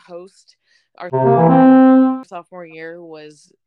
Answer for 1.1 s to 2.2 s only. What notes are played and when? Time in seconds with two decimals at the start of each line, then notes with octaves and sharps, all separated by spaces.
1.13 C3
1.25 A#3
1.37 E3
1.49 C4